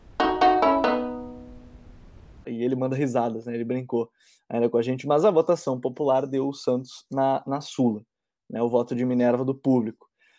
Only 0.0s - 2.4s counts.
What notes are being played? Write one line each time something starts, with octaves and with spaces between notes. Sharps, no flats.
D#4 F#4
D#4 F#4
C#4 E4
B3 D#4